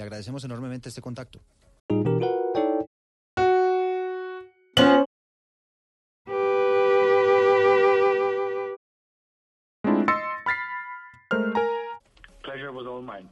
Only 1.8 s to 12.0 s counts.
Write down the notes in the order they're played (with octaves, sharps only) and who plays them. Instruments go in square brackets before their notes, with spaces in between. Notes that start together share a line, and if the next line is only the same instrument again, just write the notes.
[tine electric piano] A2 G3 D#4 F4 G#4
B2 E3 D4 G4 A#4
F4 F#4 A#4 B4 F#5
D#4 E4 A4 C#5 D5 G5
[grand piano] F#4
[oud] F3 B3 [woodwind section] C#4 [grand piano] C5 F#7
[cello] G4 B4
[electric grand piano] G#3 A3 C4 D4 E4 F4
D#5 C6 E6 A6 A#6 C#7
B5 F6 A6 B6 C7
G#3 A3 A#4 C5 F6
A#4 G#5 A#5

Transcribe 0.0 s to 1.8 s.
Le agradecemos enormemente este contacto.